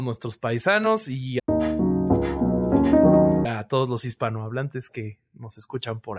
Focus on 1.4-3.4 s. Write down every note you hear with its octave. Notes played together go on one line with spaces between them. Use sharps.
D#2 D#4
C#3 F#3
C#2
B2 F#3
D#2 C#4
D#4
D#3 F#3
D#4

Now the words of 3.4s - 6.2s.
a todos los hispanohablantes que nos escuchan por